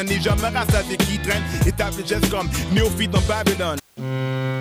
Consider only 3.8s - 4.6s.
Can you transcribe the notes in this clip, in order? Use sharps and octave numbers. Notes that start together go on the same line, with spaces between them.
C3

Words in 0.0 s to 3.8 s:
n'est jamais race avec qui traîne. Étape de gestes comme néophyte dans Babylone.